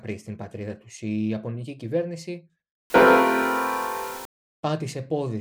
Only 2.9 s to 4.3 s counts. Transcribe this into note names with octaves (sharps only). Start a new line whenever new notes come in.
A3 C4 F4 G4 A#4 B4